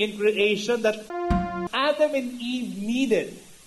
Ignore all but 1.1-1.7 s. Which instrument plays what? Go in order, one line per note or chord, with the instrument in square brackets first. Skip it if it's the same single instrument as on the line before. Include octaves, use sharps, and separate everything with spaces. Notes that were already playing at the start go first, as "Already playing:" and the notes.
Already playing: [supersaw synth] F4
[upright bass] F#3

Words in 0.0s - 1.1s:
in creation that